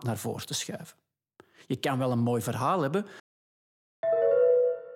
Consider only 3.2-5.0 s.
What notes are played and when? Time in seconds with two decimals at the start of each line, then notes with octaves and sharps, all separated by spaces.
4.03 E5
4.12 A#4
4.22 C#5
4.31 B4